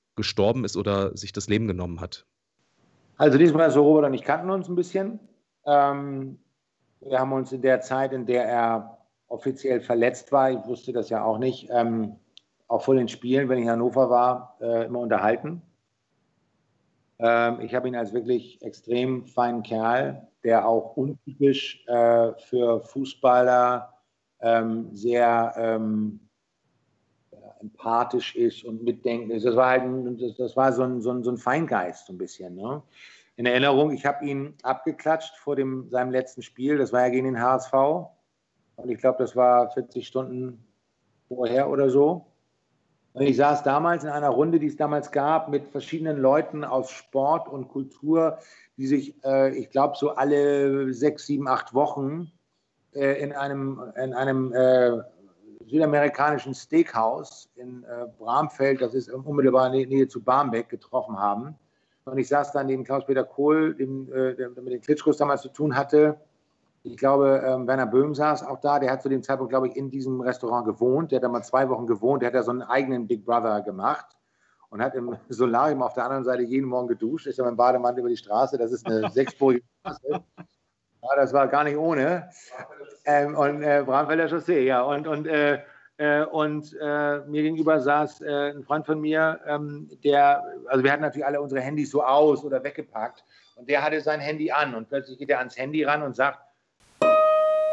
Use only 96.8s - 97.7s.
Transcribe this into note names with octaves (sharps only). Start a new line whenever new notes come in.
D#5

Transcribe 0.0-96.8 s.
gestorben ist oder sich das Leben genommen hat? Also diesmal so, Robert und ich kannten uns ein bisschen. Ähm, wir haben uns in der Zeit, in der er offiziell verletzt war, ich wusste das ja auch nicht, ähm, auch vor den Spielen, wenn ich in Hannover war, äh, immer unterhalten. Ähm, ich habe ihn als wirklich extrem feinen Kerl, der auch untypisch äh, für Fußballer ähm, sehr ähm, empathisch ist und mitdenken ist. Das war halt ein, das war so ein, so, ein, so ein Feingeist so ein bisschen. Ne? In Erinnerung, ich habe ihn abgeklatscht vor dem, seinem letzten Spiel. Das war ja gegen den HSV. Und ich glaube, das war 40 Stunden vorher oder so. Und ich saß damals in einer Runde, die es damals gab, mit verschiedenen Leuten aus Sport und Kultur, die sich, äh, ich glaube, so alle sechs, sieben, acht Wochen äh, in einem, in einem äh, südamerikanischen Steakhouse in äh, Bramfeld, das ist unmittelbar in der Nähe zu Barmbek, getroffen haben. Und ich saß dann neben Klaus-Peter Kohl, dem, äh, der mit den Klitschkos damals zu tun hatte, ich glaube, ähm, Werner Böhm saß auch da. Der hat zu dem Zeitpunkt, glaube ich, in diesem Restaurant gewohnt. Der hat da mal zwei Wochen gewohnt. Der hat da so einen eigenen Big Brother gemacht und hat im Solarium auf der anderen Seite jeden Morgen geduscht. Ist ja mein Bademantel über die Straße. Das ist eine sechsspurige Straße. Ja, das war gar nicht ohne. Ähm, und äh, Bramfelder Chaussee, ja. Und, und, äh, äh, und äh, mir gegenüber saß äh, ein Freund von mir, ähm, der, also wir hatten natürlich alle unsere Handys so aus oder weggepackt. Und der hatte sein Handy an. Und plötzlich geht er ans Handy ran und sagt,